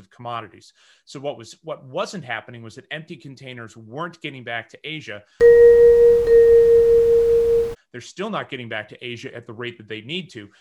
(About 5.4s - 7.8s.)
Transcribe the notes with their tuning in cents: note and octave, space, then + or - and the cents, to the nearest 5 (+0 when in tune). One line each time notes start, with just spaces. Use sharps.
A#4 +20
A#4 -5